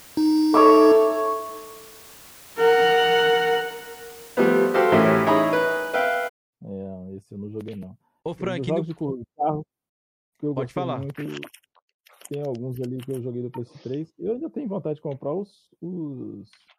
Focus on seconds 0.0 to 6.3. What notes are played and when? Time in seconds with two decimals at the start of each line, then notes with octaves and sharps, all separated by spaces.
0.17 D#4
0.54 A4 C#5 E5 D6
2.59 A#4 F#5
4.37 F3 G3 A3 B3
4.74 F#4 G4 A4 C5 F5 C6
4.92 A2 E3 G3 C#4 A#4 E5
5.27 D#4 E4 G#4 C#5 A#5 B5
5.53 B4
5.94 B4 E5 F5 G5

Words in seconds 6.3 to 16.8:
É, esse eu não joguei não. Ô, Frank, no... de carro que eu Pode falar. Muito, tem alguns ali que eu joguei do PS3. 3 Eu ainda tenho vontade de comprar os, os,